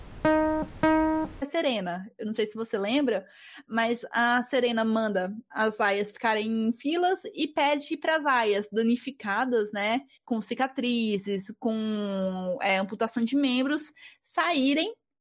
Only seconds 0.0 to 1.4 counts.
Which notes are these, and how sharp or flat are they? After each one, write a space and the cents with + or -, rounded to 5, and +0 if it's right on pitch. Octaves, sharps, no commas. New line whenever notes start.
D#4 +0
D#4 +20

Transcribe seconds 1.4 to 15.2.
a Serena. Eu não sei se você lembra, mas a Serena manda as aias ficarem em filas e pede para as aias danificadas, né, com cicatrizes, com é, amputação de membros, saírem,